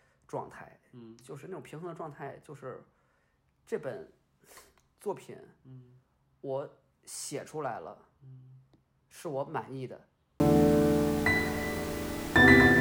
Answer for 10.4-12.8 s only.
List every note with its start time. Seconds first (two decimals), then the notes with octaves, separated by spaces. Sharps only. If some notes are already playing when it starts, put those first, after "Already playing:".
Already playing: E2 D3 A3 D4
11.26 B6
12.36 E2 C3 E3 B3 A6
12.48 B6
12.60 A6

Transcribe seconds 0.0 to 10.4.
状态，嗯，就是那种平衡的状态，就是这本作品，嗯，我写出来了，嗯，是我满意的，